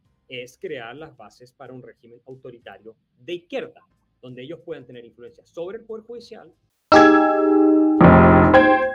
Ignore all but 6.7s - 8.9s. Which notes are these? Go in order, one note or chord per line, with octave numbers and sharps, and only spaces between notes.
D#4 G4 G#4 E6 G#6
F1 A#1
C5 G5 G#6